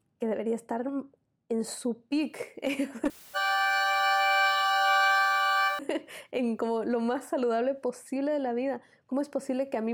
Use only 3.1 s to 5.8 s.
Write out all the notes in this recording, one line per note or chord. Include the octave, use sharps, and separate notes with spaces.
D5 G5 F#6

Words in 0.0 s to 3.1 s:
que debería estar en su peak,